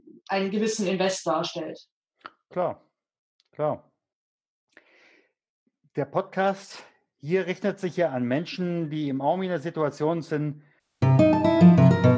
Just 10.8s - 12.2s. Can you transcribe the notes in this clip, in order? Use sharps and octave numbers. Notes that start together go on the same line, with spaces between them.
C3
D#4
A5
E4
F3
C3
A#4
B2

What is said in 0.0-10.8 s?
einen gewissen Invest darstellt. Klar, klar. Der Podcast hier richtet sich ja an Menschen, die im Augenblick in der Situation sind,